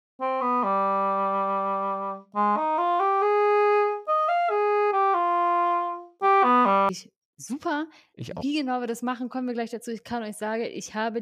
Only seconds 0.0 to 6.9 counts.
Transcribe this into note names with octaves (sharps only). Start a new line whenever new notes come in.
C4
B3
G3
G#3
D#4
F4
G4
G#4
D#5
F5
G#4
G4
F4
G4
B3
G3